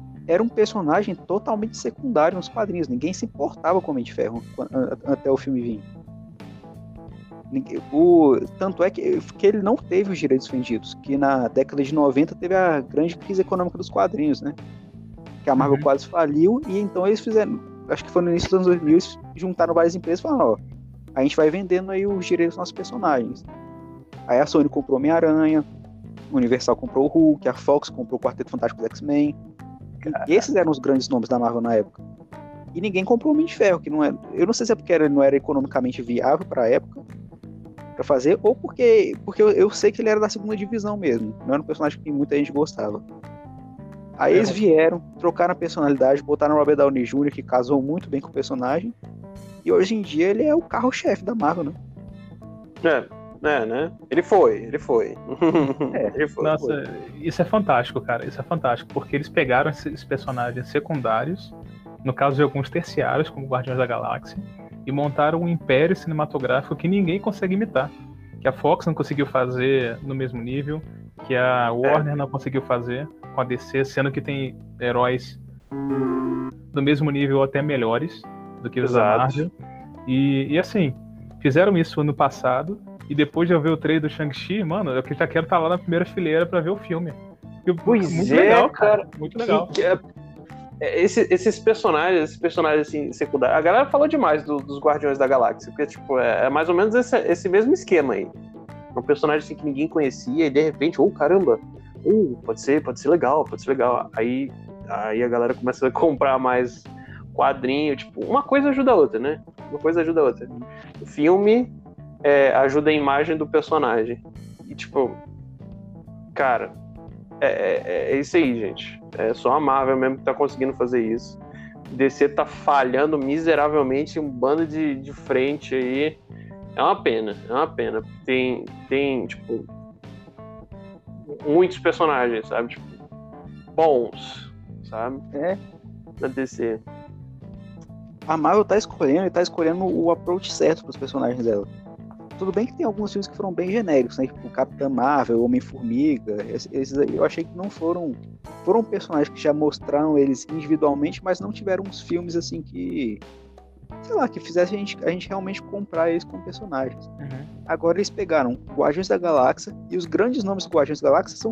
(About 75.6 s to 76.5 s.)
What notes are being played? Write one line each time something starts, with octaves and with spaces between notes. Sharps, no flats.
C#3
C3 G#4
G4
F4
E4